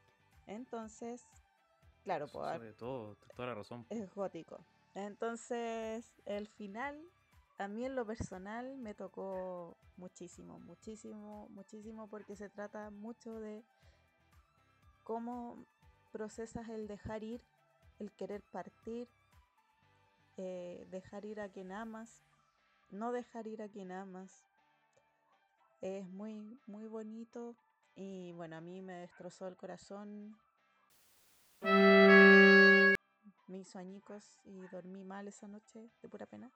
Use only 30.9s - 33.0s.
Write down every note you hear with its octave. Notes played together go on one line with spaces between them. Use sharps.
G3 E5
C#5